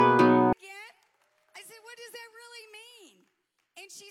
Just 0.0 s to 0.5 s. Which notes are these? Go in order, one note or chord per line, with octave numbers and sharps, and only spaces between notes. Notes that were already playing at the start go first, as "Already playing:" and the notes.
Already playing: B2 A#3 G#4 B4
F#3 B3 D#4